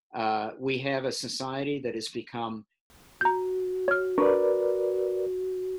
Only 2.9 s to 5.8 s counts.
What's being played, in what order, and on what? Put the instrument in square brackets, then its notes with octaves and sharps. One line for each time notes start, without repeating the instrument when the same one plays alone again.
[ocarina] F#4 [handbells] A#5 G6
[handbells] C#5 F6
[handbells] D4 C#6 [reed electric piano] A#4 B4 D5